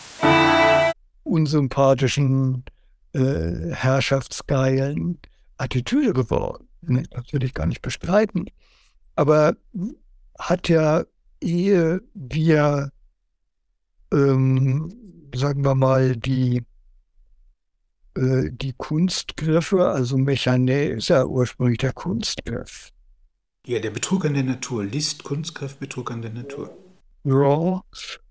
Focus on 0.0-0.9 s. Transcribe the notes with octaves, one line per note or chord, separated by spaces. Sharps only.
F2 D3 E4